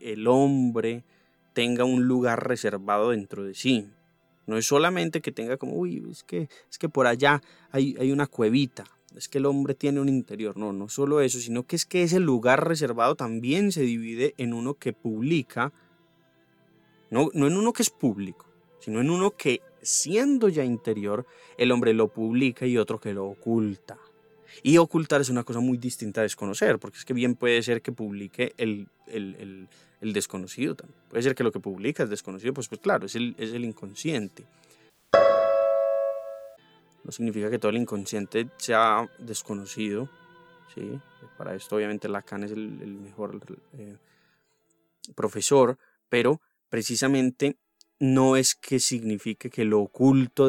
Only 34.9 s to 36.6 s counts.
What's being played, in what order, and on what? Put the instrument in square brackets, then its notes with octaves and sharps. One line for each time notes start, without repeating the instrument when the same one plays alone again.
[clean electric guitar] C#5 E5